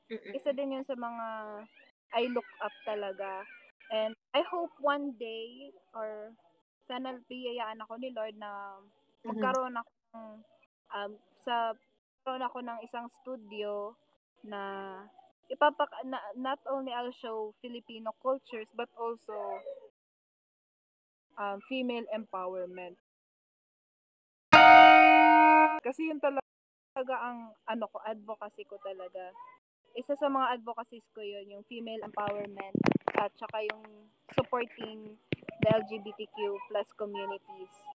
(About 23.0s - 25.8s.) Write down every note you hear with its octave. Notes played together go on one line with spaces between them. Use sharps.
D#4 F5 F#5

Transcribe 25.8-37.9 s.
Kasi yun talaga ang ano ko advocacy ko talaga. Isa sa mga advocacies ko yun, yung female empowerment at saka yung supporting the LGBTQ plus communities.